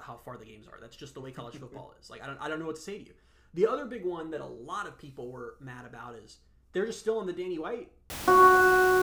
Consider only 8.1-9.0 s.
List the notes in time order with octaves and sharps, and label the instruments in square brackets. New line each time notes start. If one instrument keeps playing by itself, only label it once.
[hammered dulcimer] F#4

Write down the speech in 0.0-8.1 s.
how far the games are. That's just the way college football is. Like I don't I don't know what to say to you. The other big one that a lot of people were mad about is they're just still on the Danny White